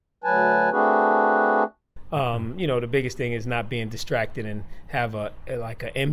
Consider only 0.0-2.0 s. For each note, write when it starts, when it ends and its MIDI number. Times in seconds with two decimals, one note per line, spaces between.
0.24 0.70 38
0.24 0.70 54
0.24 0.70 71
0.24 0.70 80
0.24 0.70 81
0.72 1.63 57
0.72 1.63 60
0.72 1.63 62
0.72 1.63 66
0.72 1.63 68
0.72 1.63 71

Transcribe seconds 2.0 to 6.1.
um, you know, the biggest thing is not being distracted and have a, like an